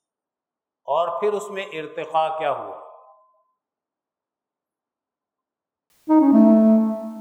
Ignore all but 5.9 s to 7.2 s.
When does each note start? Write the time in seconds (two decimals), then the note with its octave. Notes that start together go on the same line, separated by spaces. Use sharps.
6.09 D#4
6.21 C#4
6.33 A3